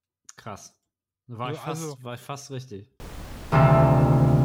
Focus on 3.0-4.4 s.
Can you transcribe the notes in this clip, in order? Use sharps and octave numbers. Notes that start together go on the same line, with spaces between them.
D#1 D2 C3 A4